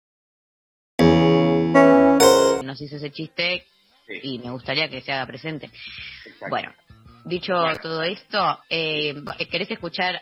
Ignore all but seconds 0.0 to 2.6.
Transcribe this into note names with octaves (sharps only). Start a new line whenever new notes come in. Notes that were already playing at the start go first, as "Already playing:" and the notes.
E2 C#3
E3 C#4
C#2 A#4 C5 F#5